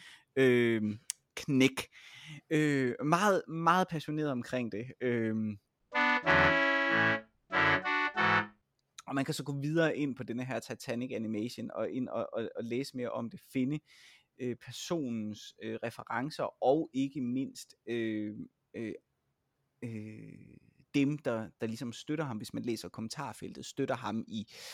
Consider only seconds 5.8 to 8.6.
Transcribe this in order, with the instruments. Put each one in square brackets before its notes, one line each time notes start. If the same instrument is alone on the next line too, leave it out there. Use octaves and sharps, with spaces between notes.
[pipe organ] B3 D4
E2 D3 F#3 C#4 E4
A2 E3
F#2 D3 F#3 C#4 E4
D4 F#4
G#2 E3 F#4 A4